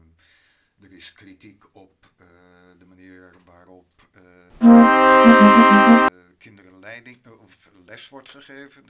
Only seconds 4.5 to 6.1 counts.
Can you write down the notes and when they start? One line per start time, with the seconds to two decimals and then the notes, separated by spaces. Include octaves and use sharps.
4.62 A#3 C4 D#4 G4 C5
5.24 A#3
5.40 G#3
5.55 A#3
5.70 G#3
5.86 A#3